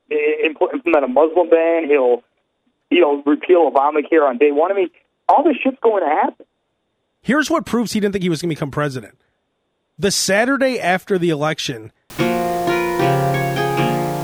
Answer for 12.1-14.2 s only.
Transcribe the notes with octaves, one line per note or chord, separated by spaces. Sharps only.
F3 A#3 F#4
F4 A#4 B4
C#3 F3 G4
C#5
G#4 G5
D3 F3 A#3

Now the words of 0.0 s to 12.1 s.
implement a Muslim ban. He'll, you know, repeal Obamacare on day one. I mean, all this shit's going to happen. Here's what proves he didn't think he was going to become president. The Saturday after the election,